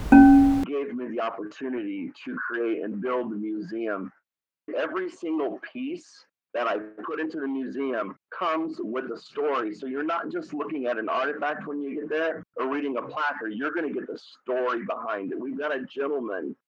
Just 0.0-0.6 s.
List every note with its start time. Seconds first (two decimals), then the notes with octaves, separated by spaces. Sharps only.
0.12 C#4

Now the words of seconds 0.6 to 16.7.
gave me the opportunity to create and build the museum. Every single piece that I put into the museum comes with a story. So you're not just looking at an artifact when you get there or reading a placard, you're going to get the story behind it. We've got a gentleman,